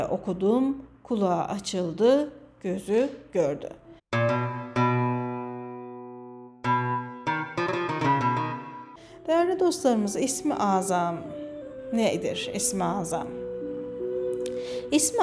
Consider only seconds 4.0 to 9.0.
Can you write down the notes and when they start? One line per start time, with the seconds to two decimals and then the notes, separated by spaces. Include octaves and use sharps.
4.13 A#2
4.29 B2
4.76 B2
6.64 B2
7.27 D#3
7.57 F3
7.68 F#3
7.73 F3
7.89 D#3
8.01 D#3
8.04 C#3
8.21 B2
8.37 D#3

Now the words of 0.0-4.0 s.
okudum, kulağı açıldı, gözü gördü.